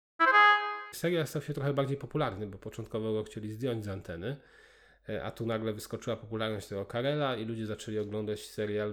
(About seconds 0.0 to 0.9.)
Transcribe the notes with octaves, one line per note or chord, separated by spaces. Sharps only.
E4
C5
G#4